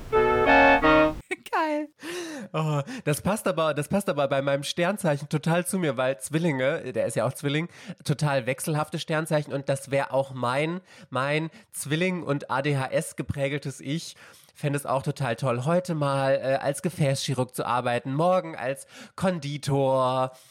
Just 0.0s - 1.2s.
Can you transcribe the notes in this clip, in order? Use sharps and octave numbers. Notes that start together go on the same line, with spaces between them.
B2 A4
A#3 C#4 C#5 D#5 F#5 A5
D#3 C#4 D#5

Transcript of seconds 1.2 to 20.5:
Geil. Oh, das passt aber, das passt aber bei meinem Sternzeichen total zu mir, weil Zwillinge, der ist ja auch Zwilling, total wechselhafte Sternzeichen und das wäre auch mein, mein Zwilling und ADHS geprägeltes Ich. Fände es auch total toll, heute mal äh, als Gefäßchirurg zu arbeiten, morgen als Konditor